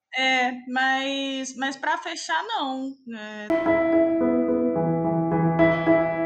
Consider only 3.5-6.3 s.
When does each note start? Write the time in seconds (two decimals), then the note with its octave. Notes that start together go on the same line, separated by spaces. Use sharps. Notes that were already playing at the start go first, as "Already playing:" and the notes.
Already playing: E4
3.66 E4
3.93 E4
4.21 B3
4.48 B3
4.75 E3
5.04 E3
5.31 E3
5.59 E4
5.87 E4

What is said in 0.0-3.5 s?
É, mas, mas para fechar, não, né?